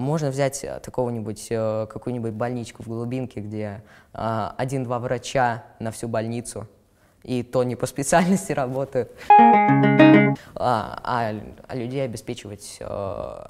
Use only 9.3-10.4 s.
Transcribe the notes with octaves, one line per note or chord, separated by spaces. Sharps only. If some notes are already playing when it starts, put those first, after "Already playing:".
Already playing: G#4
A#3
G#3
C#3
G#3
C#3 D#4
G#3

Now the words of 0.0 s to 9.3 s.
можно взять такого-нибудь, э, какую-нибудь больничку в Глубинке, где э, один-два врача на всю больницу– и то не по специальности работают,